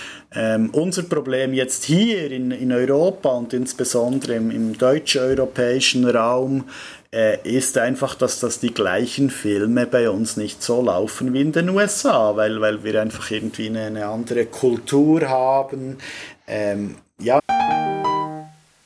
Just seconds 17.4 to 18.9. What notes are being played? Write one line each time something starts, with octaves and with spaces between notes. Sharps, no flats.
A#3 G5
G#5
D#3 G5
G3
D#3 B5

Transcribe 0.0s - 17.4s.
Ähm, unser Problem jetzt hier in, in Europa und insbesondere im, im deutsch-europäischen Raum äh, ist einfach, dass das die gleichen Filme bei uns nicht so laufen wie in den USA, weil, weil wir einfach irgendwie eine, eine andere Kultur haben, ähm, ja,